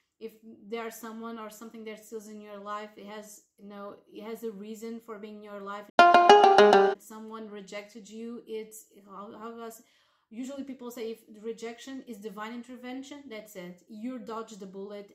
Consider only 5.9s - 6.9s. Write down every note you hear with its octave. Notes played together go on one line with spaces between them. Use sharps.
F4
F4
G#4
G4
G#3
G3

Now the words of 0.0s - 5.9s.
if there's someone or something that still in your life it has you know it has a reason for being in your life.